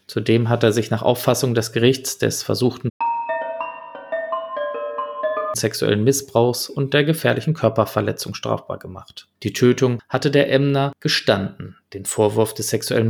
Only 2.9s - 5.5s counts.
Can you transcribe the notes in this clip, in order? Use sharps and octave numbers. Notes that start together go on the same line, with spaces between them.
A#5
E5
C#5
B5
C#5
E5
C6
D5
A#4
C6
D#5
A4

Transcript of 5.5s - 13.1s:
sexuellen Missbrauchs und der gefährlichen Körperverletzung strafbar gemacht. Die Tötung hatte der Emner gestanden, den Vorwurf des sexuellen